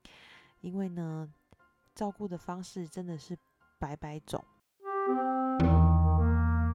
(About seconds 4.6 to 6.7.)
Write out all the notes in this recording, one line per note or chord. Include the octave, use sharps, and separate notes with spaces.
G4
C4
E2 D#3
A#3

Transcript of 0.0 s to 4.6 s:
因为呢，照顾的方式真的是百百种，